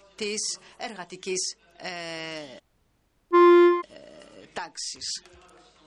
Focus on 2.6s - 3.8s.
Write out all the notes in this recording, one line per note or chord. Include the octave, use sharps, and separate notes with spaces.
F4